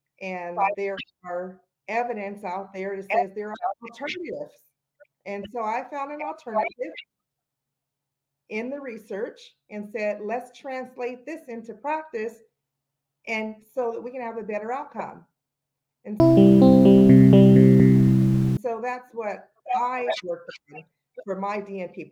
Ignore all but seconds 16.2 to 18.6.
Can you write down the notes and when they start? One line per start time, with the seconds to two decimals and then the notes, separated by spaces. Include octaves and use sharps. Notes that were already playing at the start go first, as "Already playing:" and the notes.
Already playing: C3 C4 E4
16.37 G3
16.62 C4
16.85 G3
17.09 C3
17.33 G3
17.56 C3
17.80 C3